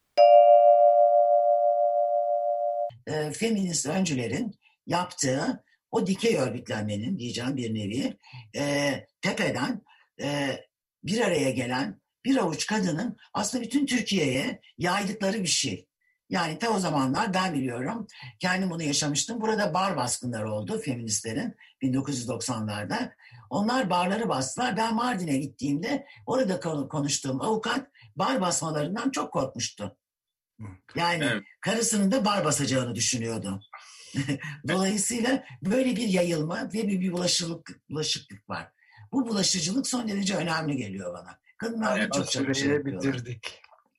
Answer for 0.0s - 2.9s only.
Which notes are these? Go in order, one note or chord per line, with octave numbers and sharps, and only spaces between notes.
D5 F5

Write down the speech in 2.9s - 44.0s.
e, feminist öncülerin yaptığı o dikey örgütlenmenin diyeceğim bir nevi e, tepeden e, bir araya gelen bir avuç kadının aslında bütün Türkiye'ye yaydıkları bir şey. Yani ta o zamanlar ben biliyorum, kendim bunu yaşamıştım. Burada bar baskınları oldu feministlerin 1990'larda. Onlar barları bastılar. Ben Mardin'e gittiğimde orada konuştuğum avukat bar basmalarından çok korkmuştu. Yani evet. karısının da bar basacağını düşünüyordu. Dolayısıyla böyle bir yayılma ve bir, bir bulaşıcılık, bulaşıklık var. Bu bulaşıcılık son derece önemli geliyor bana. Kadınlar evet, çok çok şey bitirdik.